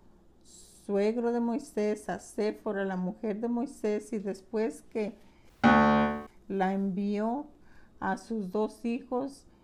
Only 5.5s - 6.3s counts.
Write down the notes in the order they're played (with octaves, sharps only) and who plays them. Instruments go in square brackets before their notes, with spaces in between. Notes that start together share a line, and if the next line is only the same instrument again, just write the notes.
[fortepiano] D2